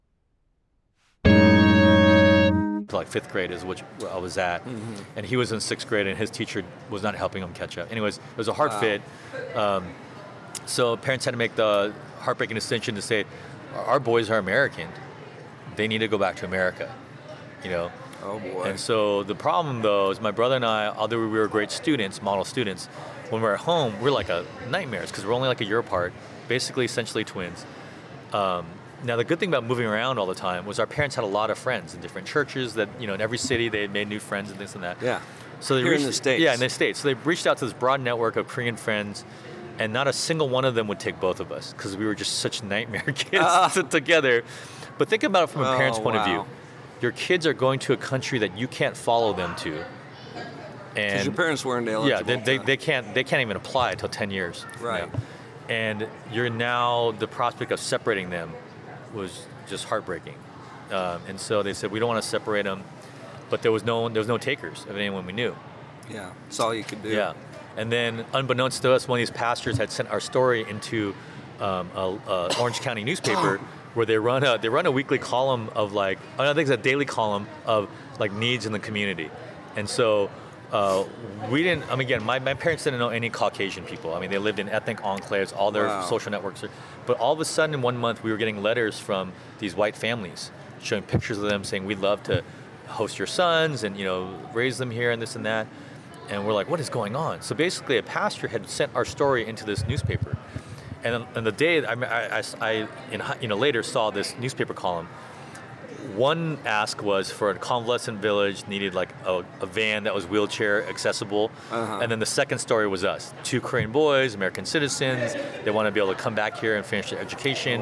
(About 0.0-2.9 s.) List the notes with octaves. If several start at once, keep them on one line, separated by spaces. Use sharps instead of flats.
F#2 A2 G#3 D#4 C#5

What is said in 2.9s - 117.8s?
to like fifth grade is which I was at, Mm-hmm. and he was in sixth grade, and his teacher was not helping him catch up. Anyways, it was a hard Wow. fit. Um, so parents had to make the heartbreaking decision to say, our boys are American. They need to go back to America. You know, oh boy. and so the problem though is my brother and I, although we were great students, model students, when we're at home, we're like a nightmares because we're only like a year apart, basically essentially twins. Um, now the good thing about moving around all the time was our parents had a lot of friends in different churches that you know in every city they had made new friends and things and that. yeah. So they Here in reached, the States. Yeah, in the states. So they reached out to this broad network of Korean friends, and not a single one of them would take both of us because we were just such nightmare kids Ah. together. But think about it from a Oh, parent's point of view. Your kids are going to a country that you can't follow them to, Because your parents weren't eligible. yeah, they, they, they can't they can't even apply until ten years. you Right. know. And you're now the prospect of separating them was just heartbreaking. Um, and so they said we don't want to separate them, but there was no there was no takers of anyone we knew. yeah. That's all you could do. Yeah. And then, unbeknownst to us, one of these pastors had sent our story into um, a, a Orange County newspaper, where they run a they run a weekly column of like I think it's a daily column of like needs in the community, and so. Uh, we didn't. I mean, again, my, my parents didn't know any Caucasian people. I mean, they lived in ethnic enclaves. All their Wow. social networks. Are, but all of a sudden, in one month, we were getting letters from these white families showing pictures of them, saying we'd love to host your sons and you know raise them here and this and that and we're like, what is going on? So basically, a pastor had sent our story into this newspaper, and on the day I, I, I, I in, you know later saw this newspaper column one ask was for a convalescent village needed like a, a van that was wheelchair accessible, Uh-huh. and then the second story was us, two Korean boys, American citizens. They want to be able to come back here and finish their education.